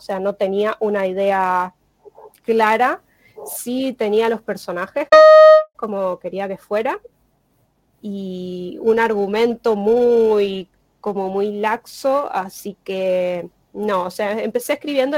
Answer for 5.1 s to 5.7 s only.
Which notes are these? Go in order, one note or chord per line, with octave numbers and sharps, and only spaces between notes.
D#5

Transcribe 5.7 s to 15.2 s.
como quería que fuera, y un argumento muy, como muy laxo, así que no, o sea, empecé escribiendo